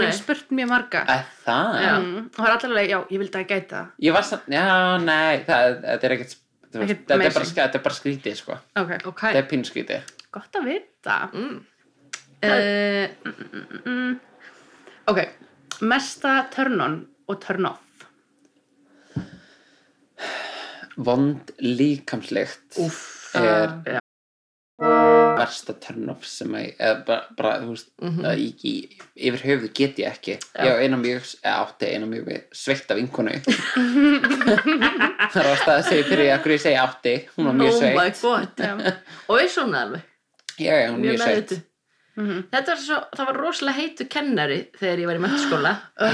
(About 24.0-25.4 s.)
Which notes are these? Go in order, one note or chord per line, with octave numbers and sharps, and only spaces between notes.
D#3 A#3 E5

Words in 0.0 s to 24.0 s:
ég nei. hef spurt mjög marga. Að Það? Mm, og það er allir alveg, já, ég vildi að gæta það. Ég var samt, já, nei það, Þetta er ekkert Þetta er bara, amazing. þetta er bara skrítið sko. Ok, ok Þetta er pínu skrítið gott að vita. mm. Uh, mm. Ok, mesta turn on og turn off. Vond líkamslegt Úff, er já.